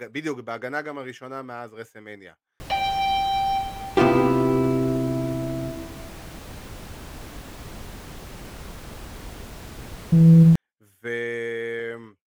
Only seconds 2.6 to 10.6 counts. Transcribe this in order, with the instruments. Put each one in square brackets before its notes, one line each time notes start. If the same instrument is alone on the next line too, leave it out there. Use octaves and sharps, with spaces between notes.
[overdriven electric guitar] G5
[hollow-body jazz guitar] C3 B3 E4 F4 G4
[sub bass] E3